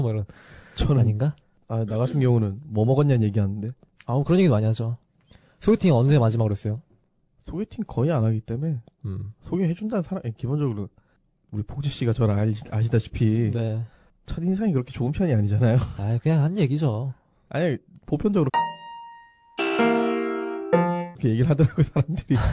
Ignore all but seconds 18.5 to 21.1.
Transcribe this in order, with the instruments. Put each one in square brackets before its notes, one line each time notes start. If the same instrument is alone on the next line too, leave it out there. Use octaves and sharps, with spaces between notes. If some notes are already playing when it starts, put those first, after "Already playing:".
[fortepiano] A#5
[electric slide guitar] E4 G4 E5
[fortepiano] A#3
F3